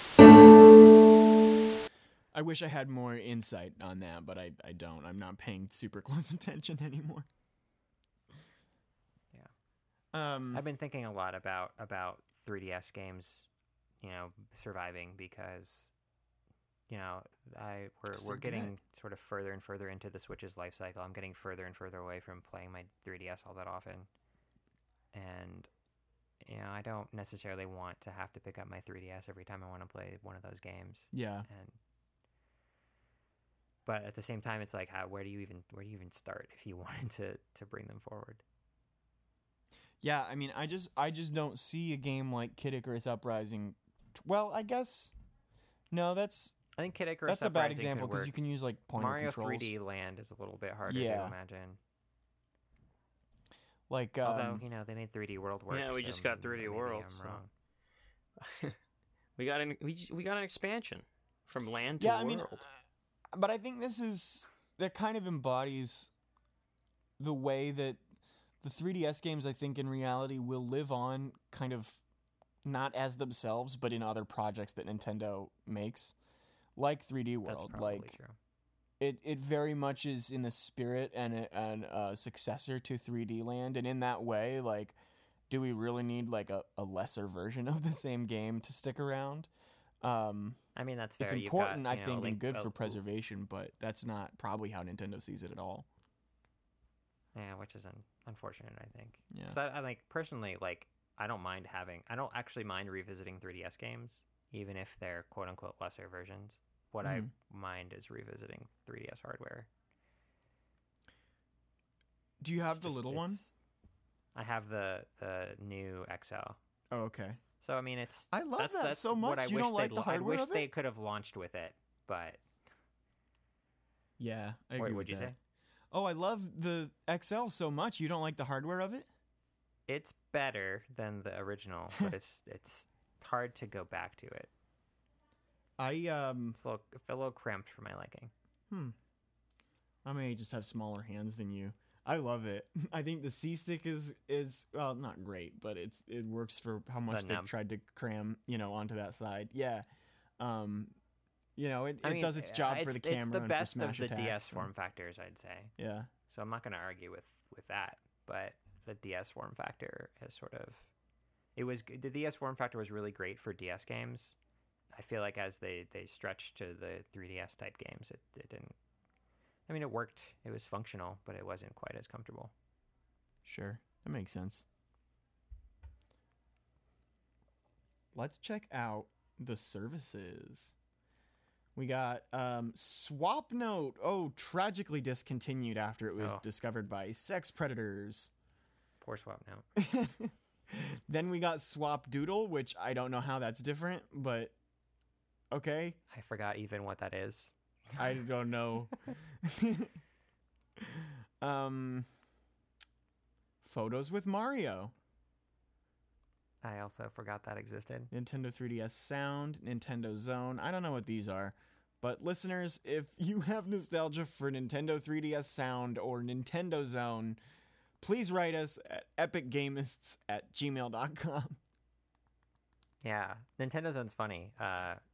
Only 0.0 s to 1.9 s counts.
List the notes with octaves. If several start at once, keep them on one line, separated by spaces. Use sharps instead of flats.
A3 D4